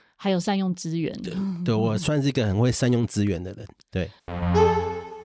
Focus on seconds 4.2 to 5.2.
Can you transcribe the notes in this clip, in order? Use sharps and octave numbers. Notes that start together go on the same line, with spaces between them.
F2
F2
G#4
A4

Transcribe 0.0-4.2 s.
还有善用资源，对，对我算是一个很会善用资源的人，对。